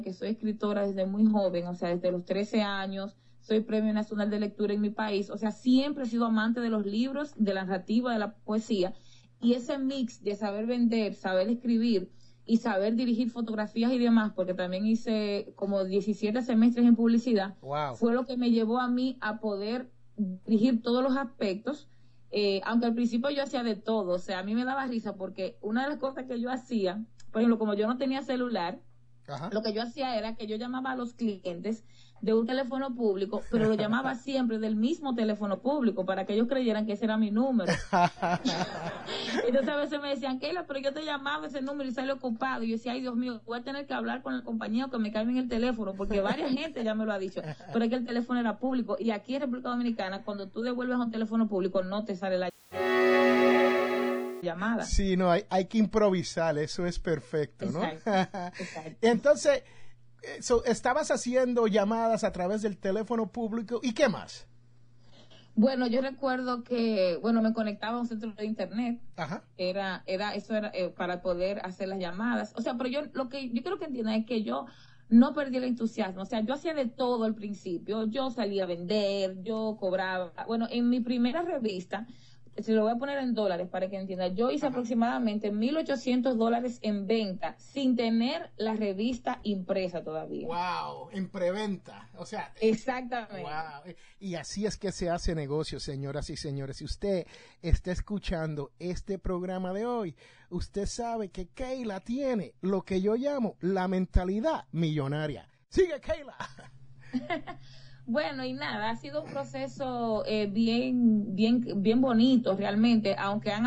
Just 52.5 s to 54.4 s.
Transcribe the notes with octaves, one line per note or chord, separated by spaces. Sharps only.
B3 F#4 G#4 C#5 D5 E5